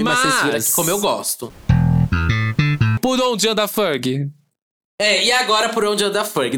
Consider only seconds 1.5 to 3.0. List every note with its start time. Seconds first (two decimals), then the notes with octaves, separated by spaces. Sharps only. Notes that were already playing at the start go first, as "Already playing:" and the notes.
1.69 E1
2.12 E2
2.29 A2
2.59 D3
2.81 A2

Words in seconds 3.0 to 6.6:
Por onde anda Ferg? É, e agora por onde anda a Ferg?